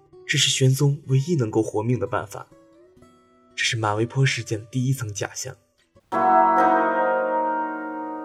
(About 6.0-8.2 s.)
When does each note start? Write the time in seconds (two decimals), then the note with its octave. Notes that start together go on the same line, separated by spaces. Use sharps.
6.12 F#3 A#3 E4 F#4
6.56 D#4 A#4 C5